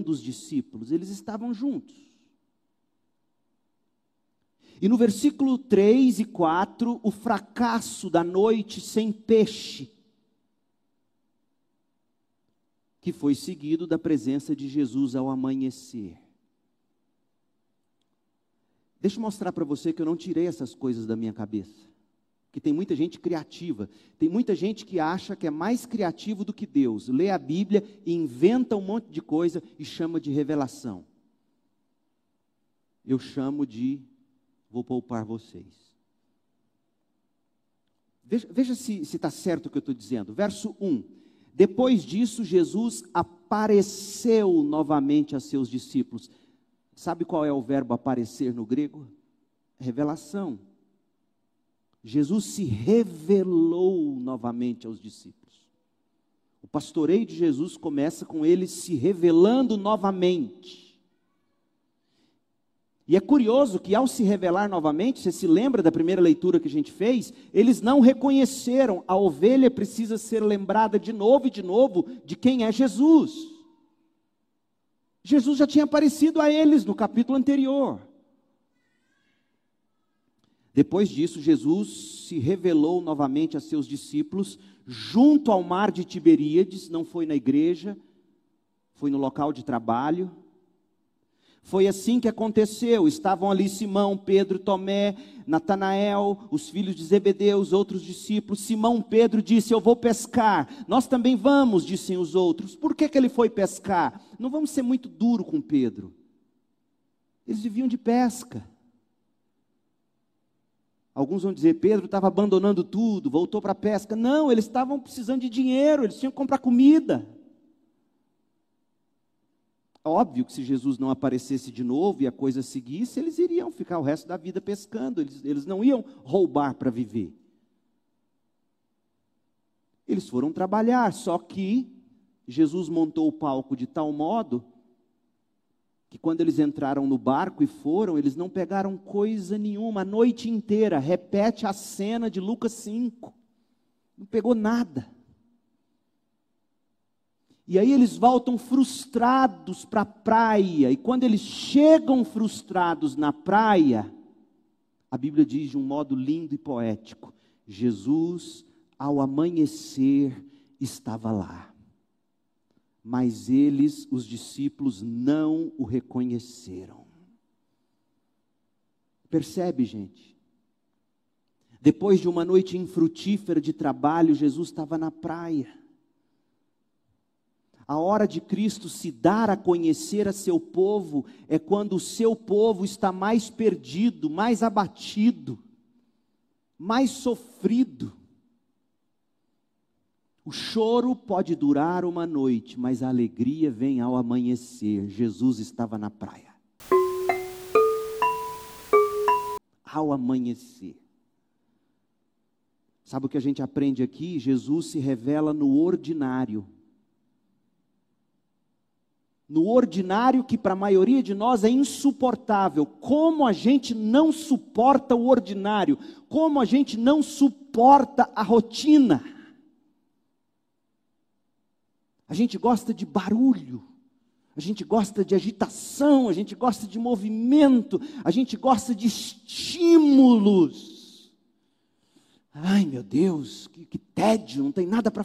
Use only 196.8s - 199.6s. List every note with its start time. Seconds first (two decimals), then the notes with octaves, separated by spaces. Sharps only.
196.92 F#4
197.29 F#5
197.75 A4
198.22 B5
198.93 G#4
199.28 B5